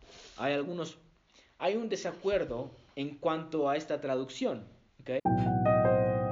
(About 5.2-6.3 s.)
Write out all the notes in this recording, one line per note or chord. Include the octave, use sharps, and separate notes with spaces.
B1 A2 E3 G5
F#5
D#5
C5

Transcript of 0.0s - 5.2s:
hay algunos, hay un desacuerdo en cuanto a esta traducción.